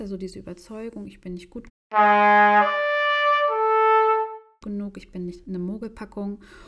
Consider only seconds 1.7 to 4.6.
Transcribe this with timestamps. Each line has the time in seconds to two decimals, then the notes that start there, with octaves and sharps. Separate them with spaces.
1.94 G#3
2.61 D5
3.50 A4